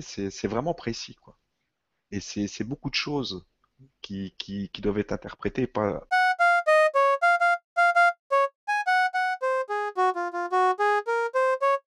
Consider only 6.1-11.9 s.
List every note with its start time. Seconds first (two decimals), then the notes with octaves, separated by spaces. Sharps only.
6.12 F#5
6.40 F5
6.67 D#5
6.95 C#5
7.22 F5
7.41 F5
7.77 F5
7.96 F5
8.32 C#5
8.68 G#5
8.87 F#5
9.14 F#5
9.42 C5
9.69 G#4
9.97 F#4
10.15 F4
10.33 F4
10.52 F#4
10.79 G#4
11.07 A#4
11.35 C5
11.62 C#5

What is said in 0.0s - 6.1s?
c'est vraiment précis quoi. Et c'est beaucoup de choses qui, qui, qui, doivent être interprétées, pas,